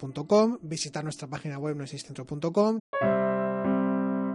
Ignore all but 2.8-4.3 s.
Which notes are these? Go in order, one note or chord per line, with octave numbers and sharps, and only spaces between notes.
C#5
C3 G3 C4 E5
C3 G3 C4